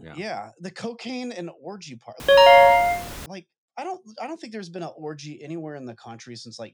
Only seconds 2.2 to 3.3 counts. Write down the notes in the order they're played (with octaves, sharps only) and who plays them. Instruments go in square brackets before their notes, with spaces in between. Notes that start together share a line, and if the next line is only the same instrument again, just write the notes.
[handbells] C#5
A#5
F5